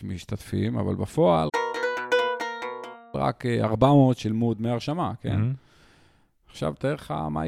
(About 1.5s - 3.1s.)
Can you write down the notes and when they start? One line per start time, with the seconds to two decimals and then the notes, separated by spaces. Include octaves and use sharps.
1.54 B2 A#4
1.74 B2 A#4
1.83 B4
1.97 B2
2.12 B4
2.19 A#3
2.40 A#3 A#4
2.62 B2
2.84 A#3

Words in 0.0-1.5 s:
משתתפים, אבל בפועל